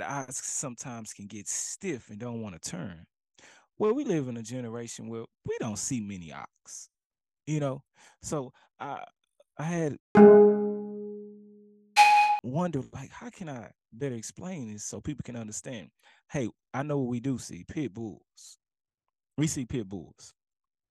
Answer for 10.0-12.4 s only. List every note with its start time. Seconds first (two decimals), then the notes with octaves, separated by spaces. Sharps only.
10.15 G#3 G#4
11.97 G#5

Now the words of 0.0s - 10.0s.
ox sometimes can get stiff and don't want to turn. Well, we live in a generation where we don't see many ox, you know. So I I had